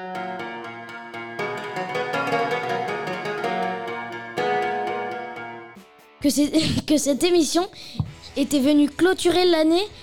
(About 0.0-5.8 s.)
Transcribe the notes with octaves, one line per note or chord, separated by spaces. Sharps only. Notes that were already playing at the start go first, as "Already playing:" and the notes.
Already playing: F#3
A#2
A#2
A#2
A#2
A#2
B2 G#3
G#3
B2
F#3
B2
G#3 B3
B2 A#3 C#4
B3
A#3 C#4
B2
G#3 B3
B2
F#3 A#3
A#2 G#3
F#3
A#2
G#3
A#2
F#3 A#3
A#2
A#2
A#2
A#2 G#3 B3
A#2
A#2
A#2
A#2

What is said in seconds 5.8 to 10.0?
que cette émission était venue clôturer l'année